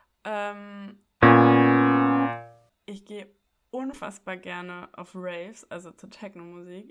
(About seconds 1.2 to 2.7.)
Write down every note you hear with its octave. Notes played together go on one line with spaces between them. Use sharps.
A#2 B3 C#4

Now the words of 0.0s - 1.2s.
ähm,